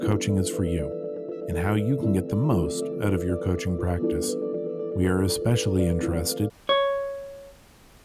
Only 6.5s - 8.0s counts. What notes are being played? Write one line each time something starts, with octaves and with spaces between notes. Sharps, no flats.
C#5